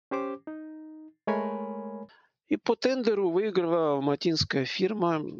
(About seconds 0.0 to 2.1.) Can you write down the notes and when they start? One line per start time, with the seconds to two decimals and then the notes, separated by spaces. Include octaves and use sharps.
0.11 C#4 G4 C5 D6
0.47 D#4
1.27 G#3 A3 A#4 C#5 G#5 B5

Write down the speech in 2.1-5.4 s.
И по тендеру выиграла алматинская фирма.